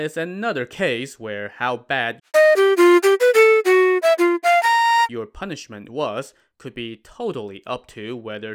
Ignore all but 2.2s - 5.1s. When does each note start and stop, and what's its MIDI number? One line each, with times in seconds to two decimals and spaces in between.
2.34 2.54 75
2.56 2.74 67
2.77 2.97 65
3.03 3.14 67
3.20 3.31 71
3.34 3.60 69
3.65 3.98 66
4.03 4.13 76
4.19 4.36 65
4.43 4.61 77
4.63 5.04 82